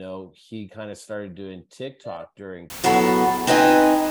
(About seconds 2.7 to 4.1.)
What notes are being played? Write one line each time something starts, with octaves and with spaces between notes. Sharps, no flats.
A2 F#3 B3 G#4 A4
C4 D#4 B4 D#5 E5 G#5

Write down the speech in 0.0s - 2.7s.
know, he kind of started doing TikTok during